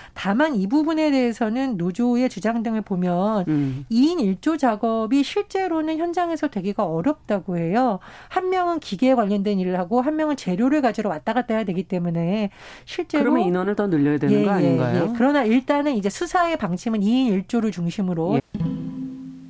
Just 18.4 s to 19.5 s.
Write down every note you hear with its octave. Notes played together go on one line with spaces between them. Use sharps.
G#3
E3
C4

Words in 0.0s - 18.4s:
다만 이 부분에 대해서는 노조의 주장 등을 보면 음. 2인 1조 작업이 실제로는 현장에서 되기가 어렵다고 해요. 한 명은 기계에 관련된 일을 하고 한 명은 재료를 가지러 왔다 갔다 해야 되기 때문에 실제로 그러면 인원을 더 늘려야 되는 예, 거 아닌가요? 예, 예. 그러나 일단은 이제 수사의 방침은 2인 1조를 중심으로 예.